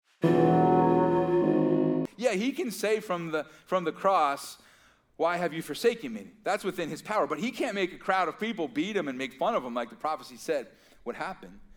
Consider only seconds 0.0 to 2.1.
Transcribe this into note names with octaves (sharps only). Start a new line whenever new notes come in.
E1 E3 F#3 F4
G#1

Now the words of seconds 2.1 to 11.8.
Yeah, he can say from the from the cross, why have you forsaken me? That's within his power. But he can't make a crowd of people beat him and make fun of him like the prophecy said would happen.